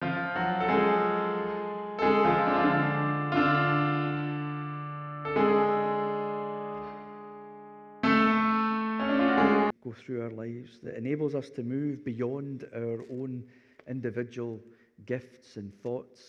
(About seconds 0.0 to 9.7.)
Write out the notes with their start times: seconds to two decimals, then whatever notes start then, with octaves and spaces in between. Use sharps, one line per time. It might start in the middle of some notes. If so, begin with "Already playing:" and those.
0.02 F3 F4
0.36 F#3 F#4
0.60 A4
0.69 G#3 G#4
1.99 A4
2.02 G#3 G#4
2.24 F3 F4
2.47 D4
2.55 F4
2.64 D3 D4
3.32 F4
3.36 D3 D4
5.25 A4
5.36 G#3 G#4
8.03 A3 A4
8.99 C#4
9.09 D4
9.19 F4
9.28 F#4
9.37 G#3 G#4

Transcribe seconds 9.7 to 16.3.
go through our lives that enables us to move beyond our own individual gifts and thoughts.